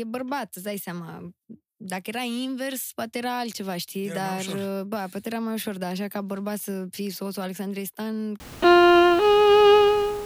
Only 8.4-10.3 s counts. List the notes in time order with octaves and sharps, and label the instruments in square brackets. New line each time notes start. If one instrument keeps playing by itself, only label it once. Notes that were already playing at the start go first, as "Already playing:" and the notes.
[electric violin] F4
G#4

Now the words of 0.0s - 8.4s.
bărbat, îți dai seama. Dacă era invers, poate era altceva, știi? Era mai Dar, ușor. ba, poate era mai ușor, dar așa ca bărbat să fii soțul Alexandrei Stan,